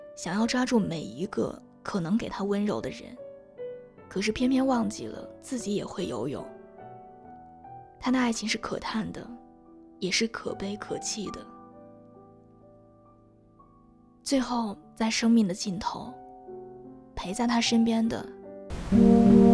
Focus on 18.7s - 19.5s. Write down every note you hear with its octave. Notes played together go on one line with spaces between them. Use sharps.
G3 A#3
G3 A#3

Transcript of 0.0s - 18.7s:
想要抓住每一个可能给他温柔的人，可是偏偏忘记了自己也会游泳。他的爱情是可叹的，也是可悲可泣的。最后，在生命的尽头，陪在他身边的，